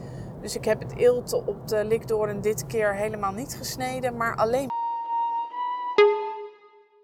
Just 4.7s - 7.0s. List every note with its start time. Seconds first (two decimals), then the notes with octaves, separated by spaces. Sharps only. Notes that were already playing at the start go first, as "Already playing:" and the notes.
Already playing: A#5
5.08 A#5
5.54 B5
5.98 G#4 A5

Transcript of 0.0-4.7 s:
Dus ik heb het eelt op de likdoorn dit keer helemaal niet gesneden, maar alleen